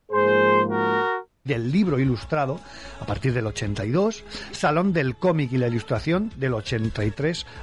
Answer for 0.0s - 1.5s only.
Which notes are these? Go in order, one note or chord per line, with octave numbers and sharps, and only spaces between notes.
G#2 F3 A#3 G#4 C5
F#4 A#4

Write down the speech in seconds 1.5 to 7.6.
del Libro Ilustrado, a partir del 82, Salón del Cómic y la Ilustración del 83